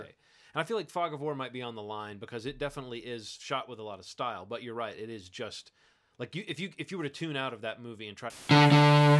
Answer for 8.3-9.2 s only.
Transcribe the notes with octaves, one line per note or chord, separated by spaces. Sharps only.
D3
D3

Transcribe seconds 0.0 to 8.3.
way and i feel like fog of war might be on the line because it definitely is shot with a lot of style but you're right it is just like you if you if you were to tune out of that movie and try